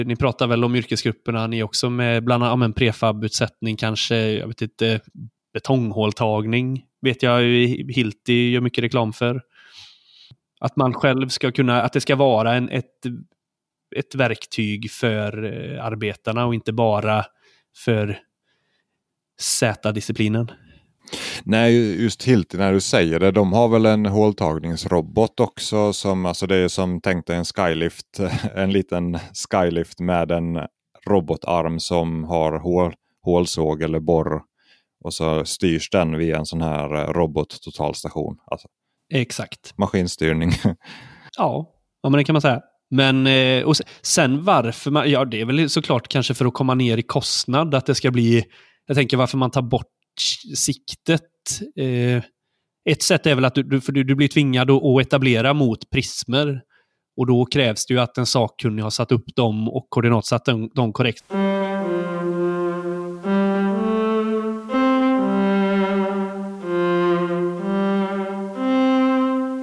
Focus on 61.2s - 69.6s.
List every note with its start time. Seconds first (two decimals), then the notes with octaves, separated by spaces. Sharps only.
61.32 G3
61.80 F3
62.29 F3
63.25 G3
63.73 A3
64.70 C4
65.20 G3
66.65 F3
67.61 G3
68.58 C4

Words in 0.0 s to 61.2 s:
Ni pratar väl om yrkesgrupperna ni också med bland annat ja, prefabutsättning kanske, jag vet inte, betonghåltagning vet jag Hilti gör mycket reklam för. Att man själv ska kunna, att det ska vara en, ett, ett verktyg för eh, arbetarna och inte bara för Z-disciplinen. Nej, just Hilti när du säger det. De har väl en håltagningsrobot också. Som, alltså det är som tänk dig en skylift. En liten skylift med en robotarm som har hål, hålsåg eller borr. Och så styrs den via en sån här eh, robottotalstation. Alltså, Exakt. Maskinstyrning. ja, ja, men det kan man säga. Men eh, och sen varför man, ja det är väl såklart kanske för att komma ner i kostnad, att det ska bli, jag tänker varför man tar bort siktet. Eh, ett sätt är väl att du, för du, du blir tvingad att etablera mot prismer. Och då krävs det ju att en sakkunnig har satt upp dem och koordinatsatt dem, dem korrekt.